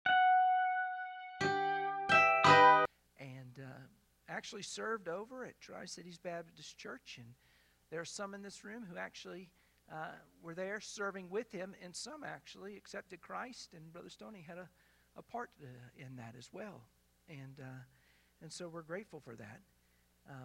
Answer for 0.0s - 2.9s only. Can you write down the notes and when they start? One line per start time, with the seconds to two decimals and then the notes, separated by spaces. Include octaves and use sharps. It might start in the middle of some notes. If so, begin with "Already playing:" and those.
0.06 F#5
1.41 G4
2.09 E5 G5
2.44 G4 B4 D#5 G5 B5 D#6